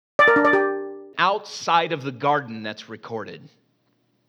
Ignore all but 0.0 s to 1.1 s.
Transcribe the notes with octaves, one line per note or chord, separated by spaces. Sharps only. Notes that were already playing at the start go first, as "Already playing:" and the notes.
D5
A#4
D4
D5
G4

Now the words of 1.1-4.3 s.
outside of the garden that's recorded?